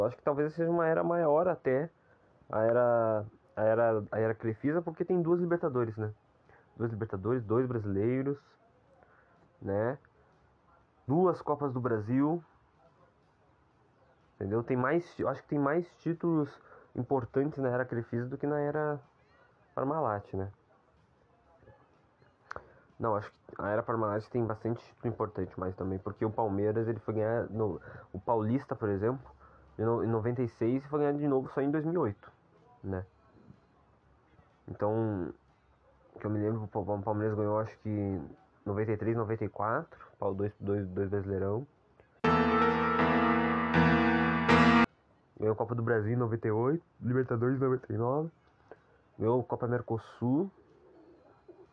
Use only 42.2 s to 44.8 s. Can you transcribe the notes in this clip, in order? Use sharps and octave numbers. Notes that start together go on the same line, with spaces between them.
E2 E3 A#3 A4
A4
A#4
E2 E3 A#3
E2 E3 A#3
E2 E3 A#3 A#4